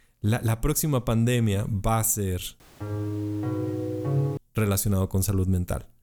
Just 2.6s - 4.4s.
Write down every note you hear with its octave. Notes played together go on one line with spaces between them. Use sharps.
G#2
B2
C#3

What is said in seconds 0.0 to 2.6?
la, próxima pandemia va a ser